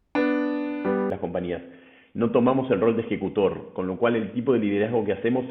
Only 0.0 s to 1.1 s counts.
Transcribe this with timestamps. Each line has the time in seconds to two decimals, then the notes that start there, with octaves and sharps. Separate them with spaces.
0.15 B3 D4
0.85 G3 B3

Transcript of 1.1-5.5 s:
las compañías. No tomamos el rol de ejecutor, con lo cual el tipo de liderazgo que hacemos